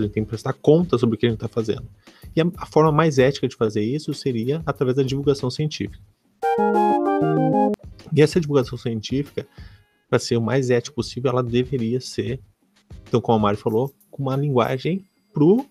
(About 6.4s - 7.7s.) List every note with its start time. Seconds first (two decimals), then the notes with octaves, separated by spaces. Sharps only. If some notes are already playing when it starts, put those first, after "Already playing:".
6.43 A#4 G5
6.58 G#3 G#5
6.74 F4 G#5
6.90 D4
7.06 G4 G5
7.21 D#3 F5
7.36 C4 G5
7.53 G#3 G#5